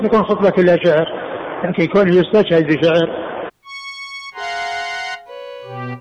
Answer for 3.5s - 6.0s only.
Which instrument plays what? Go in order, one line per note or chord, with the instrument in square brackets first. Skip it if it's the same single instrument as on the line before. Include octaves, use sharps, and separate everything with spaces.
[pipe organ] C#6
[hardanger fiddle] G#4 F5 [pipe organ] F#5 A#5 C6
[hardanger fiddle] B4 C#5
[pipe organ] B2 G4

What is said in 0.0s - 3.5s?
تكون خطبة كلها شعر لكن يكون يستشهد بشعر